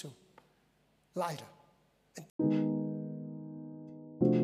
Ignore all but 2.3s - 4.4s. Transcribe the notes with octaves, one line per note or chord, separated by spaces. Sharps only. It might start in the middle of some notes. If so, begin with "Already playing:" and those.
D#3 G#3 B3 D#4
C3 F3 A3 D4 F#4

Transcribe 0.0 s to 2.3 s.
zu. Leider. Und